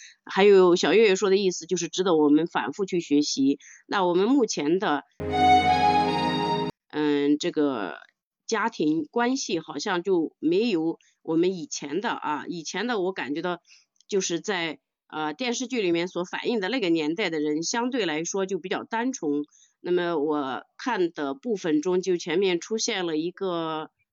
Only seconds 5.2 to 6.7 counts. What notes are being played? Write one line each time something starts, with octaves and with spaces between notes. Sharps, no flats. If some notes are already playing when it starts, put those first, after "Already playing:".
Already playing: F2 D#3 G#3 C4
F#5
G#5
A#5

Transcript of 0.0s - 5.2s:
还有小月月说的意思，就是值得我们反复去学习。那我们目前的，